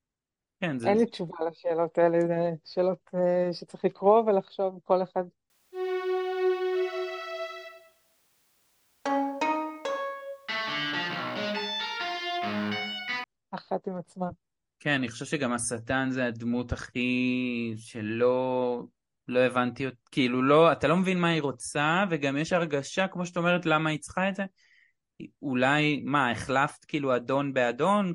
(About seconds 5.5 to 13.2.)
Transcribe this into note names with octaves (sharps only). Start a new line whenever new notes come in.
F#4
E5
C#4
D#4
C#5
A3
D3
F3
B1
G#3
A5
A#4
F4
G#2
F#5
B3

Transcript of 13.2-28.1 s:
אחת עם עצמה. כן, אני חושב שגם השטן זה הדמות הכי שלא לא הבנתי, כאילו לא, אתה לא מבין מה היא רוצה, וגם יש הרגשה, כמו שאת אומרת, למה היא צריכה את זה? אולי, מה, החלפת כאילו אדון באדון?